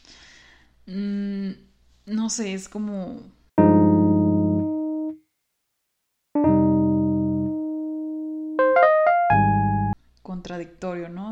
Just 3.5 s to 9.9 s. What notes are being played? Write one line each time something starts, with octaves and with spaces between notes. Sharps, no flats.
G2 F3 G#3 D#4
D4
F2 C3 G3 D#4
C5
F5
D#5
F5
G#1 G#2 G3 G#5